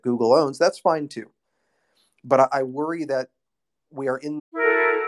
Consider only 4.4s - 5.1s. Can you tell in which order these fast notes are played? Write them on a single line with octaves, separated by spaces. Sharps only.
E4 A#4 F#4 A4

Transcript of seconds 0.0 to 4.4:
Google owns, that's fine too. But I, I worry that we are in